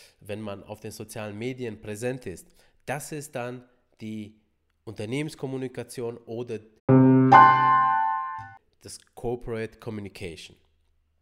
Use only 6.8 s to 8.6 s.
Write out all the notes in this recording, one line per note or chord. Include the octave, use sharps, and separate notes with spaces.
C3
G5 A5 C6 F#6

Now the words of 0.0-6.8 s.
wenn man auf den sozialen Medien präsent ist, das ist dann die Unternehmenskommunikation oder